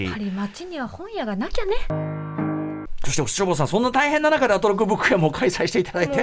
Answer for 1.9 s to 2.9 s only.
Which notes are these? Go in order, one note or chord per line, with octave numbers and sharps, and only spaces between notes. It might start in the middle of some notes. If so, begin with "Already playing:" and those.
Already playing: G#1 G#2 D#3 D#5
G#1 G#2 D#3